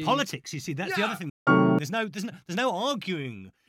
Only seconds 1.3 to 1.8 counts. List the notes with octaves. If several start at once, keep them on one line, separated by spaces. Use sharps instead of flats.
C3 D#3 F#3 A3 C#6 F6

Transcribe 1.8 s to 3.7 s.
There's no, there's no, there's no arguing